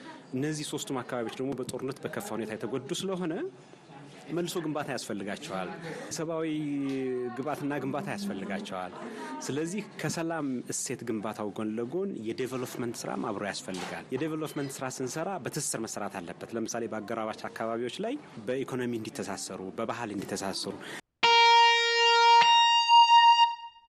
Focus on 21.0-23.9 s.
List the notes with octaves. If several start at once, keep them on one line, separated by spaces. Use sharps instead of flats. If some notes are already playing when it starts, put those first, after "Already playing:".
A#4
A#5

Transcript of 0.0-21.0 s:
እነዚህ ሶስቱም አካባቢዎች ደግሞ በጦርነት በከፋ ሁኔታ የተጎዱ ስለሆነ መልሶ ግንባታ ያስፈልጋቸዋል። ሰብአዊ ግብዓትና ግንባታ ያስፈልጋቸዋል። ስለዚህ ከሰላም እሴት ግንባታው ጎን ለጎን የ development ስራም አብሮ ያስፈልጋል። የ development ስራ ስንሰራ በትስስር መሰራት አለበት። ለምሳሌ በአጎራባች አካባቢዎች ላይ በኢኮኖሚ እንዲተሳሰሩ፣ በባህል እንዲተሳሰሩ